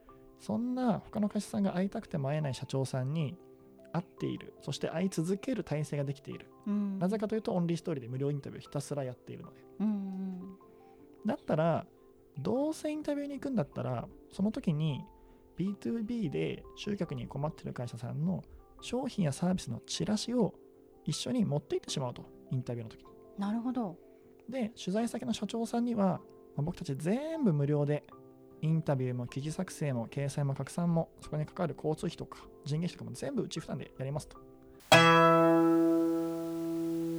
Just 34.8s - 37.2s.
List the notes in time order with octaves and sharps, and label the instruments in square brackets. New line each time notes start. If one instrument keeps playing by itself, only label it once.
[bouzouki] E3 E5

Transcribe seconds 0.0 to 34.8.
そんな他の会社さんが会いたくても会えない社長さんに会っている、そして会い続ける体制ができている。うん、なぜかというと、オンリーストーリーで無料インタビューひたすらやっているので。うんうん、だったら、どうせインタビューに行くんだったら、その時に B2B で集客に困ってる会社さんの 商品やサービスのチラシを一緒に持っていってしまうと、インタビューの時に。なるほど。で、取材先の社長さんには、まあ、僕たち全部無料で、インタビューも記事作成も掲載も拡散も、そこに関わる交通費とか人件費とかも全部うち負担でやりますと。